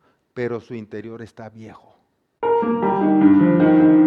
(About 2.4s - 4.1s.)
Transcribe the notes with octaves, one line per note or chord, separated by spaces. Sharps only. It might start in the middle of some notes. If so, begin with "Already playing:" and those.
A#4
A#3
G3
D#3
G2
F3
D#3
D#3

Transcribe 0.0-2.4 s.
pero su interior está viejo